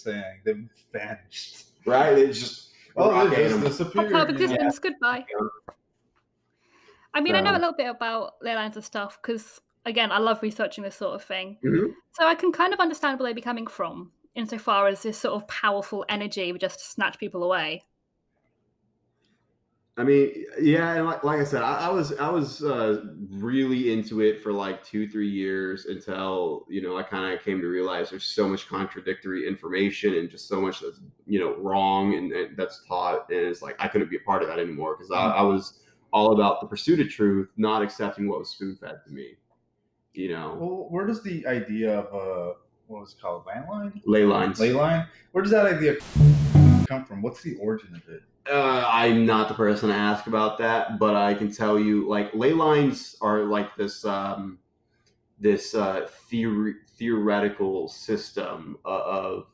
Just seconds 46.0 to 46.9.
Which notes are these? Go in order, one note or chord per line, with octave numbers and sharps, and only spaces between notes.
D2 D3
F#2 D3 D4
B3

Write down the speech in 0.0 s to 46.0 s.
saying they've vanished. right. It's just Oh, rock they animal. just disappeared. Part of you know? existence. Goodbye. I mean, I know a little bit about ley lines and stuff because, again, I love researching this sort of thing. Mhm. So I can kind of understand where they'd be coming from, insofar as this sort of powerful energy would just snatch people away. I mean, yeah, and like, like I said, I, I was I was uh, really into it for like two three years until you know I kind of came to realize there's so much contradictory information and just so much that's you know wrong and, and that's taught, and it's like I couldn't be a part of that anymore because I, I was all about the pursuit of truth, not accepting what was spoon fed to me. You know, Well, where does the idea of uh, what was it called landline, ley lines. ley line? Where does that idea